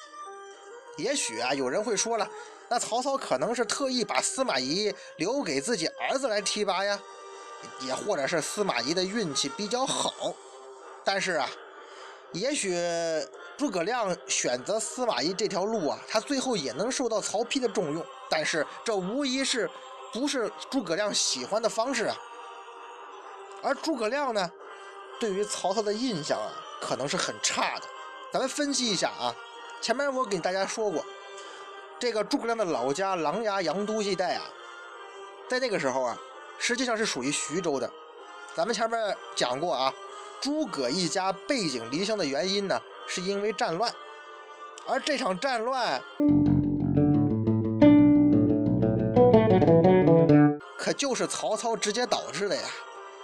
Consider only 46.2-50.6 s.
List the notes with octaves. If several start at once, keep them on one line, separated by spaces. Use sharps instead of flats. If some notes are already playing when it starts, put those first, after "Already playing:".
Already playing: D4
F#1
F#1
F#1
F#1
D3
A2
A2
A2
A2
B1 D4
B1
B1
A2
A2
B1
A2
A2
B1 B3
A2 A3
B1 F#3
D3
B1 E3
D2 F#3
D3
E3
D3
D3